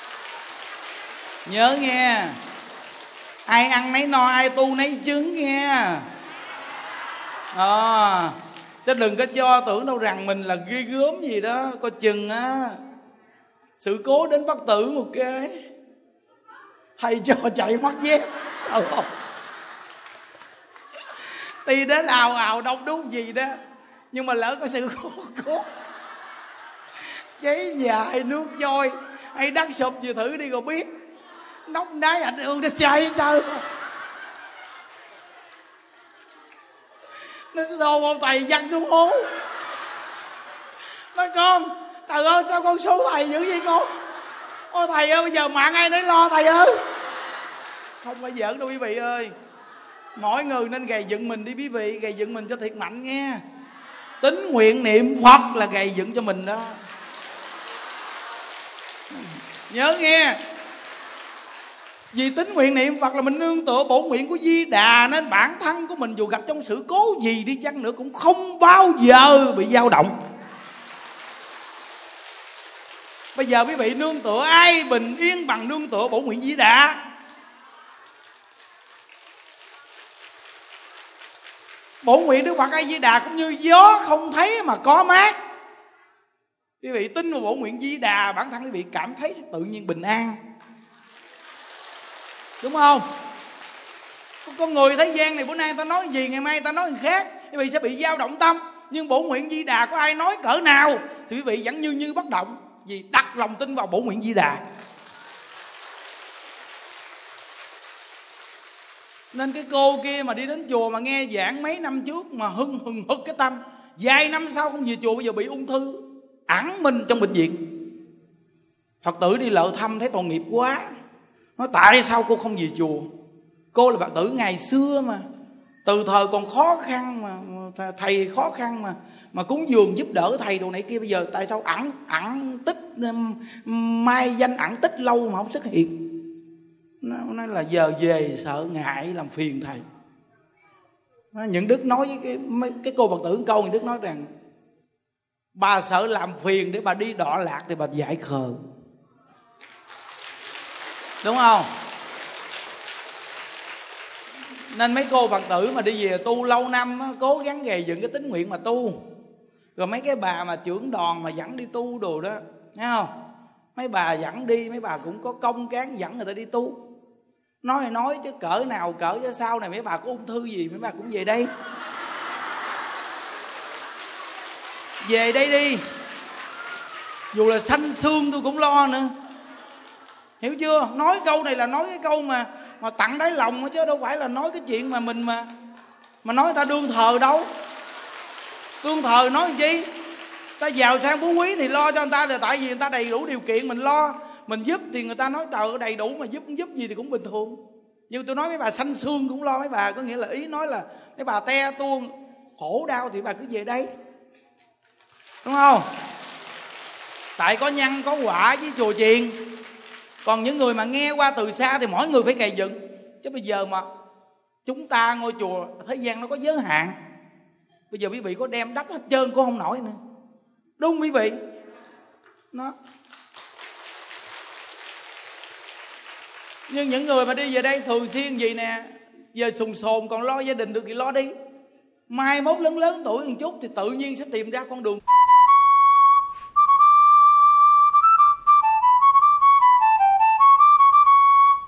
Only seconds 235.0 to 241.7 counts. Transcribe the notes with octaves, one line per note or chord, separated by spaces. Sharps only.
B5
B5
C#6
D6
C#6
D6
D6
E6
D6
D6
A5
B5
C#6
C#6
D6
C#6
B5
A5
G5
A5
C#6
D6
C#6
D6
C#6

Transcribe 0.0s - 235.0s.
Nhớ nghe. Ai ăn nấy no ai tu nấy trứng nghe. À, chứ đừng có cho tưởng đâu rằng mình là ghê gớm gì đó. Coi chừng á sự cố đến bất tử một cái thầy cho chạy mất dép. Ừ không? Tuy đến ào ào đông đúng gì đó. Nhưng mà lỡ có sự cố cố. Cháy nhà hay nước trôi hay đất sụp gì thử đi rồi biết. Nóng đáy ảnh hưởng nó chạy trời. Nó đồ ông thầy văng xuống hố. Nói, con, thầy ơi, sao con số thầy dữ vậy con? Ôi, thầy ơi, bây giờ mạng ai nấy lo thầy ơi. Không phải giỡn đâu quý vị ơi mỗi người nên gầy dựng mình đi quý vị, gầy dựng mình cho thiệt mạnh nghe. Tính nguyện niệm phật là gầy dựng cho mình đó. Nhớ nghe. Vì tính nguyện niệm Phật là mình nương tựa bổ nguyện của Di Đà, Nên bản thân của mình dù gặp trong sự cố gì đi chăng nữa Cũng không bao giờ bị dao động. Bây giờ quý vị nương tựa ai bình yên bằng nương tựa bổ nguyện di đà? Bổ nguyện đức phật a di đà cũng như gió không thấy mà có mát. Quý vị tin vào bổ nguyện di đà bản thân quý vị cảm thấy tự nhiên bình an. Đúng không? Con người thế gian này bữa nay ta nói gì, ngày mai ta nói gì khác, quý vị sẽ bị dao động tâm. Nhưng bổ nguyện di đà có ai nói cỡ nào thì quý vị vẫn như như bất động vì đặt lòng tin vào bổ nguyện di đà nên cái cô kia mà đi đến chùa mà nghe giảng mấy năm trước mà hưng hừng hực cái tâm, vài năm sau không về chùa bây giờ bị ung thư, ẩn mình trong bệnh viện. Phật tử đi lợ thăm thấy tội nghiệp quá. Nói, tại sao cô không về chùa? Cô là phật tử ngày xưa mà. Từ thời còn khó khăn mà thầy khó khăn mà mà cúng dường giúp đỡ thầy đồ này kia, bây giờ tại sao ẩn ẩn tích mai danh ẩn tích lâu mà không xuất hiện? Nó nói là giờ về sợ ngại làm phiền thầy. Những đức nói với cái, cái cô phật tử một câu những đức nói rằng bà sợ làm phiền để bà đi đọ lạc thì bà giải khờ. Đúng không? Nên mấy cô phật tử mà đi về tu lâu năm cố gắng gầy dựng cái tính nguyện mà tu. Rồi mấy cái bà mà trưởng đoàn mà dẫn đi tu đồ đó nghe không? Mấy bà dẫn đi mấy bà cũng có công cán dẫn người ta đi tu nói nói chứ cỡ nào cỡ cho sau này, mấy bà có ung thư gì, mấy bà cũng về đây. Về đây đi. Dù là xanh xương tôi cũng lo nữa. Hiểu chưa? Nói câu này là nói cái câu mà mà tặng đáy lòng chứ đâu phải là nói cái chuyện mà mình mà mà nói ta đương thờ đâu. Đương thờ nói làm chi? Ta giàu sang phú quý thì lo cho người ta là tại vì người ta đầy đủ điều kiện mình lo mình giúp thì người ta nói, trời đầy đủ mà giúp giúp gì thì cũng bình thường. Nhưng tôi nói mấy bà xanh xương cũng lo mấy bà, có nghĩa là ý nói là mấy bà te tuôn, khổ đau thì bà cứ về đây. Đúng không? Tại có nhân có quả với chùa chiền. Còn những người mà nghe qua từ xa thì mỗi người phải gầy dựng. Chứ bây giờ mà chúng ta ngôi chùa, thế gian nó có giới hạn. Bây giờ quý vị có đem đắp hết trơn cũng không nổi nữa. Đúng quý vị. Nó nhưng những người mà đi về đây thường xuyên gì nè? Giờ sùng sồn còn lo gia đình được thì lo đi. Mai mốt lớn lớn tuổi một chút thì tự nhiên sẽ tìm ra con đường